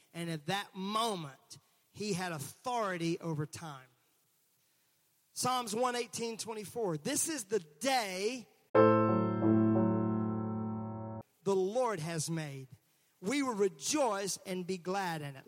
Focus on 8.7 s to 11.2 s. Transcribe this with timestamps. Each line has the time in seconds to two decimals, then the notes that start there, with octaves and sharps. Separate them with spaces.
8.74 A2 A4 C5
9.08 F#3
9.42 A2
9.75 F#3